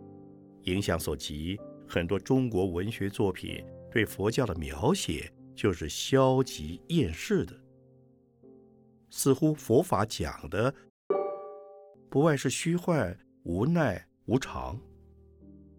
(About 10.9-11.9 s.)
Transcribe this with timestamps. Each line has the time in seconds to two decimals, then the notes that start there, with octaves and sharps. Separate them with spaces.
11.10 G#4 D5 G5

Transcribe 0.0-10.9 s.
影响所及，很多中国文学作品对佛教的描写就是消极厌世的，似乎佛法讲的